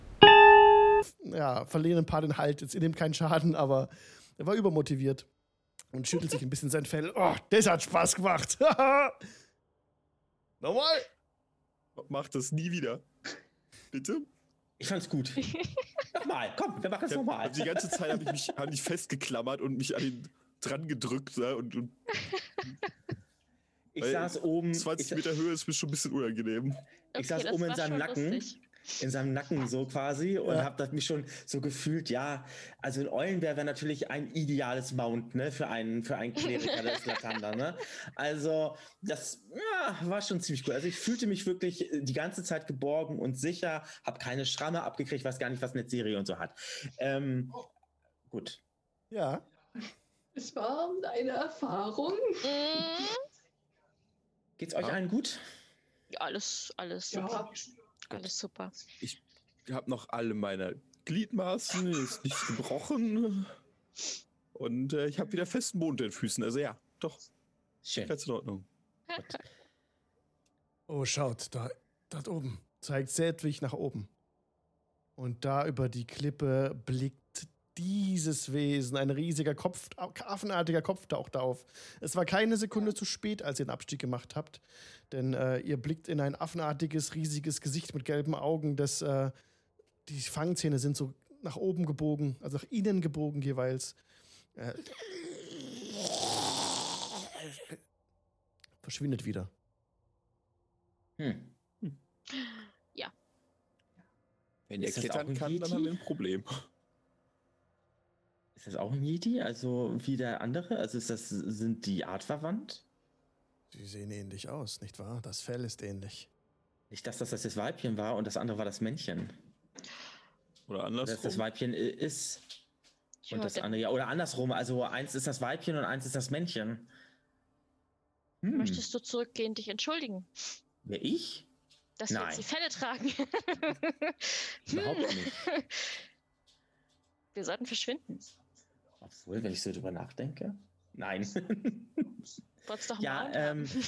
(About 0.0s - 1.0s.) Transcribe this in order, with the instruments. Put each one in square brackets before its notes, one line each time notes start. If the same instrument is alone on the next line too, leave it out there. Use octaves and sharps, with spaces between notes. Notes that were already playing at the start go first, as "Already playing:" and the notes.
[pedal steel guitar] G#4 A5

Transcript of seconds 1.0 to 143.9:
ja, verlieren ein paar den Halt. Jetzt in dem keinen Schaden, aber er war übermotiviert. Und schüttelt sich ein bisschen sein Fell. Oh, das hat Spaß gemacht. Nochmal. Mach das nie wieder. Bitte? Ich fand's gut. nochmal, komm, wir machen es nochmal. die ganze Zeit habe ich mich hab ich festgeklammert und mich an ihn dran gedrückt. Ne? Und, und Ich weil saß oben, 20 ich, Meter Höhe ist mir schon ein bisschen unangenehm. Ich saß oben in seinem Nacken. lustig. in seinem Nacken so quasi und Ja. habe das mich schon so gefühlt, ja, also ein Eulenbär wäre natürlich ein ideales Mount, ne, für einen, für einen Kleriker des Latander, ne. Also, das ja, war schon ziemlich cool. Also ich fühlte mich wirklich die ganze Zeit geborgen und sicher, habe keine Schramme abgekriegt, weiß gar nicht, was eine Serie und so hat. Ähm, gut. Ja. Es war eine Erfahrung. Geht's euch Ja. allen gut? ja, alles, alles, Ja, super. alles super. Ich habe noch alle meine Gliedmaßen, ist nichts gebrochen. Und äh, ich habe wieder festen Boden in den Füßen. Also ja, doch, Schön. ganz in Ordnung. Oh, schaut, da, dort oben. Zeigt Sedwig nach oben. Und da über die Klippe blickt dieses Wesen. Ein riesiger Kopf, affenartiger Kopf taucht auf. Es war keine Sekunde zu spät, als ihr den Abstieg gemacht habt. Denn äh, ihr blickt in ein affenartiges, riesiges Gesicht mit gelben Augen. Das, äh, die Fangzähne sind so nach oben gebogen, also nach innen gebogen jeweils. Äh, verschwindet wieder. Hm. Wenn der klettern kann, dann haben wir ein Problem. Ist das auch ein Yeti, also wie der andere? Also ist das, sind die artverwandt? Sie sehen ähnlich aus, nicht wahr? Das Fell ist ähnlich. Nicht, dass das das Weibchen war und das andere war das Männchen. Oder Dass das andersrum. Weibchen ist und das andere, ja, oder andersrum. Also eins ist das Weibchen und eins ist das Männchen. Hm. Möchtest du zurückgehen, dich entschuldigen, Wer ich? dass wir Nein. jetzt die Fälle tragen? Überhaupt nicht. Wir sollten verschwinden. Obwohl, wenn ich so drüber nachdenke. Nein. Wollt's doch ja, mal ähm,